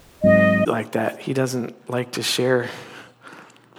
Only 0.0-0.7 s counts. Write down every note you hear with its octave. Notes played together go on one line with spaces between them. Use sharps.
G#2 F#3 C4 D#5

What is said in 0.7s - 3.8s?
like that. He doesn't like to share